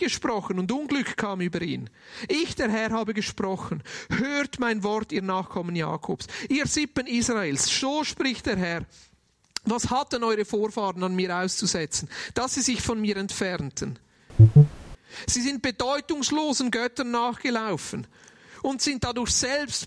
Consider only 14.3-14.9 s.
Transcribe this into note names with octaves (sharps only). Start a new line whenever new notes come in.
A2
D3